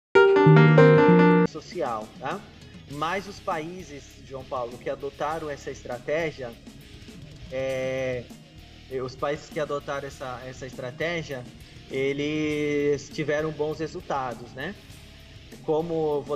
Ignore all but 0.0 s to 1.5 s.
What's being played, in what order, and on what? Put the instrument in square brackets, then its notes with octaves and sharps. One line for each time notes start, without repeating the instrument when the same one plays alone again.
[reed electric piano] G4 [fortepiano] A#4
[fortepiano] D4
[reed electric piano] D#3
[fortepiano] A#3
[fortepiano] C4 [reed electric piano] A#4
[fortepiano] D4
[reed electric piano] F3
[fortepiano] D4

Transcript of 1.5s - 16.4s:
social, tá? Mas os países, João Paulo, que adotaram essa estratégia, é, os países que adotaram essa, essa estratégia, eles tiveram bons resultados, né? Como vou